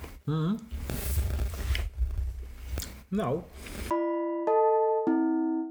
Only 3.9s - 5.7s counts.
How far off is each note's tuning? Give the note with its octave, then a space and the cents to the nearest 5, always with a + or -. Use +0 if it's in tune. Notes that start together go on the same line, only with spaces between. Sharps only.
E4 +40 D5 +45 B5 +0
A4 +15 D#5 +0 A5 -10
C4 +0 E4 -35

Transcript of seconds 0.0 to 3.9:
Mhm. Nou,